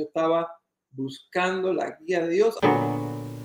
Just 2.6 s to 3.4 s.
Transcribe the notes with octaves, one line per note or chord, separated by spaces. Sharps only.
A#2 D3 F#3 B3 F#4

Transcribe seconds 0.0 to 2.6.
estaba buscando la guía de Dios,